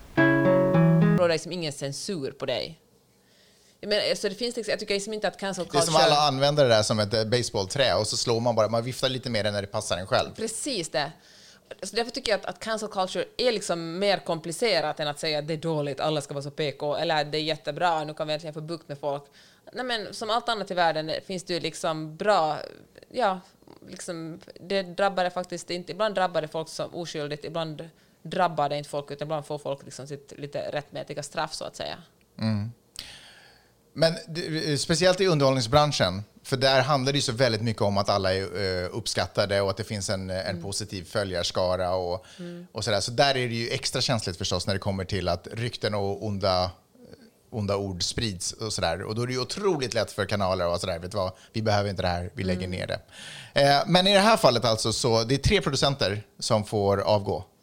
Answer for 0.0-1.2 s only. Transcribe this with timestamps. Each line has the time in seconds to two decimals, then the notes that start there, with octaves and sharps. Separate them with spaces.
0.17 C#3 E4
0.45 F#3
0.74 E3
1.02 G#3